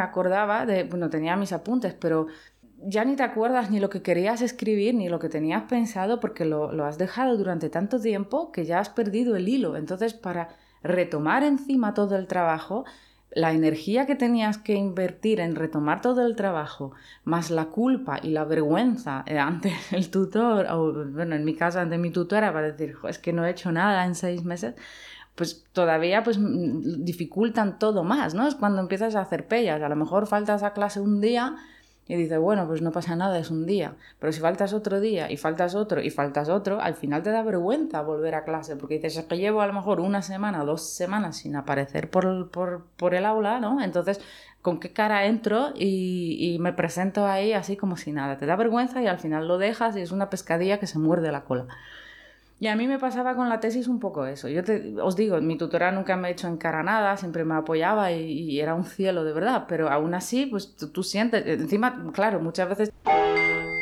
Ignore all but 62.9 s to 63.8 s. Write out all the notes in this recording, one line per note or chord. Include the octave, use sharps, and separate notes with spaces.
E3 G#4 D#5 G5 A5
C7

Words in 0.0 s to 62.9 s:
acordaba de, bueno, tenía mis apuntes, pero ya ni te acuerdas ni lo que querías escribir ni lo que tenías pensado porque lo, has dejado durante tanto tiempo que ya has perdido el hilo. Entonces, para retomar encima todo el trabajo, la energía que tenías que invertir en retomar todo el trabajo, más la culpa y la vergüenza eh, ante el tutor, o bueno, en mi caso ante mi tutora, para decir, es que no he hecho nada en seis meses, pues todavía pues dificultan todo más, ¿no? Es cuando empiezas a hacer pellas, a lo mejor faltas a clase un día y dices, bueno, pues no pasa nada, es un día. Pero si faltas otro día y faltas otro y faltas otro, al final te da vergüenza volver a clase, porque dices, es que llevo a lo mejor una semana dos semanas sin aparecer por, por, por el aula, ¿no? Entonces, ¿con qué cara entro y, y me presento ahí así como si nada? Te da vergüenza y al final lo dejas y es una pescadilla que se muerde la cola. Y a mí me pasaba con la tesis un poco eso. Yo os digo, mi tutora nunca me ha hecho en cara nada, siempre me apoyaba y, era un cielo de verdad, pero aún así, pues tú, sientes, encima, claro, muchas veces